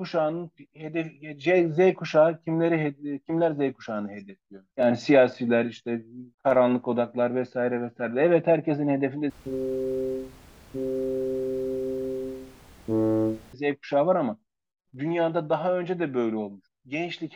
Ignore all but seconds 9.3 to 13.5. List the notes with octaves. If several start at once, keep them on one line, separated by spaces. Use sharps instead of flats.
C3
C3
A2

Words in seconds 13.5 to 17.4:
Z kuşağı var ama dünyada daha önce de böyle olmuş. Gençlik